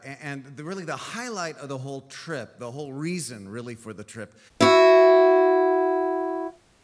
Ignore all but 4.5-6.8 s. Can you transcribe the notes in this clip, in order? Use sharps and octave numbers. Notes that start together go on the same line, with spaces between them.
E4 F#4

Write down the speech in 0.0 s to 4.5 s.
And really, the highlight of the whole trip, the whole reason really for the trip,